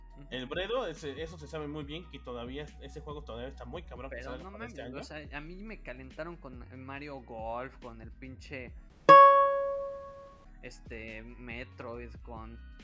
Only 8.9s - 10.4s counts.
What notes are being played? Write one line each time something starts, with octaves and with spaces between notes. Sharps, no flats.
C#5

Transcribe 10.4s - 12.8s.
este Metroid, con